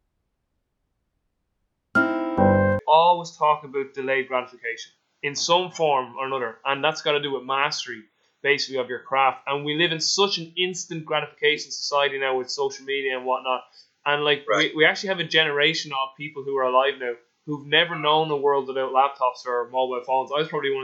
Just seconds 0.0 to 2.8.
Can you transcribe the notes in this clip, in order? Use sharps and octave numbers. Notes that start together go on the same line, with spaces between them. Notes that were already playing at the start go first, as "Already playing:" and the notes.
C4 D#4 E4 F6
G1 C5 G5